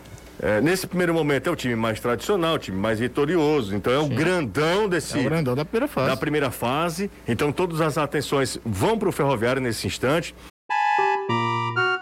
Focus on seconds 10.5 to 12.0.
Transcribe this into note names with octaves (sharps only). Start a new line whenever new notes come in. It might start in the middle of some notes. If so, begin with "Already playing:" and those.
G#5 A5 B5
G4
A#2 A#5 B5 D6
F#4 F6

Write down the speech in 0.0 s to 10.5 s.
é, nesse primeiro momento é o time mais tradicional, o time mais vitorioso, então é o grandão desse É o grandão da primeira fase. da primeira fase. Então todas as atenções vão para o Ferroviário nesse instante.